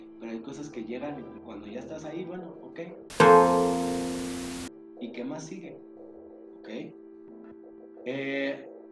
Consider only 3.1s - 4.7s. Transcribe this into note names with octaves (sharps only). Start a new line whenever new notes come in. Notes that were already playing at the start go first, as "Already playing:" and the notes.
F2 A#3 A4 C5 G#5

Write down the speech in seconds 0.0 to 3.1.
pero hay cosas que llegan y cuando ya estás ahí, bueno, ok,